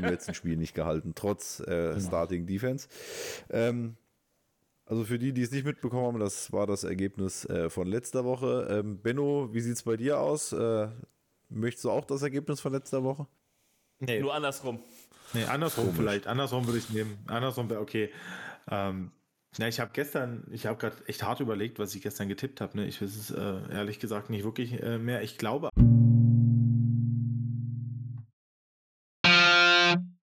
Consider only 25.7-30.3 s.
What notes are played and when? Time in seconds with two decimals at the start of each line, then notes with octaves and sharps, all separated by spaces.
25.77 A#2 C#3
29.25 F3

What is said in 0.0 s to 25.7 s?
letzten Spiel nicht gehalten, trotz äh, Starting Defense. Ähm, also für die, die es nicht mitbekommen haben, das war das Ergebnis äh, von letzter Woche. Ähm, Benno, wie sieht es bei dir aus? Äh, möchtest du auch das Ergebnis von letzter Woche? Nee, Nur andersrum. nee andersrum vielleicht. Andersrum würde ich nehmen. Andersrum wäre okay. Ähm, na, ich habe gestern, ich habe gerade echt hart überlegt, was ich gestern getippt habe. Ne? Ich weiß es äh, ehrlich gesagt nicht wirklich äh, mehr. Ich glaube